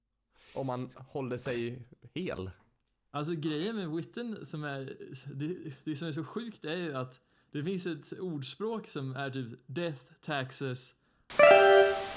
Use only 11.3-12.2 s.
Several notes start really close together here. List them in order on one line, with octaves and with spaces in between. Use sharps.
D5 E5 F5 G4 G5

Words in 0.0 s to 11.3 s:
Om man håller sig hel. Alltså grejen med Witten som är, det, det som är så sjukt är ju att det finns ett ordspråk som är typ death, taxes